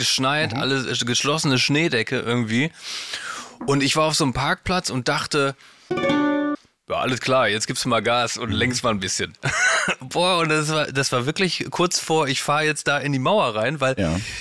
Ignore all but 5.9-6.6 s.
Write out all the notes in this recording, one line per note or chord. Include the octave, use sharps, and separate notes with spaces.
F#4
D5
C#5
D4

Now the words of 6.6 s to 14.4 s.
ja, alles klar, jetzt gibst du mal Gas Mhm. und lenkst mal ein bisschen. Boah, und das war, das war wirklich kurz vor, ich fahre jetzt da in die Mauer rein, weil, Ja.